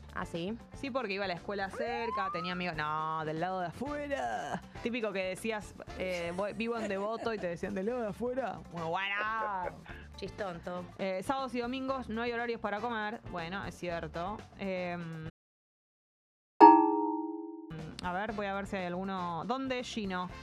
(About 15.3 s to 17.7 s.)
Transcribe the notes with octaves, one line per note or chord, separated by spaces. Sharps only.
D#4 E4 G#4 G5 A5 A#5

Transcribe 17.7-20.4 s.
a ver, voy a ver si hay alguno. ¿Dónde? Gino.